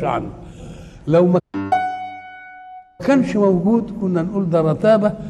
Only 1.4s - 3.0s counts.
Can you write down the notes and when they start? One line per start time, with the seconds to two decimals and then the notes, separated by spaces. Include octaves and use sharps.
1.54 G2
1.72 F#5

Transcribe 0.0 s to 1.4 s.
عنه. لو ما